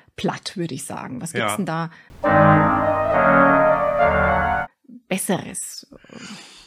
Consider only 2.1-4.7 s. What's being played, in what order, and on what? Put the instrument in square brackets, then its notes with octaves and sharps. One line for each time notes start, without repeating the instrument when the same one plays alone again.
[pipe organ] G2 D#3 G#3 C4 D#4 [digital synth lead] D5
[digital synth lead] D#5
E5
[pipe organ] D3 F#3 A#3 C#4 [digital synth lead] D#5
[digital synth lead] D#5
D5
[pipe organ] D#2 D3 F#3 [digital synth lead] F5
[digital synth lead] F#5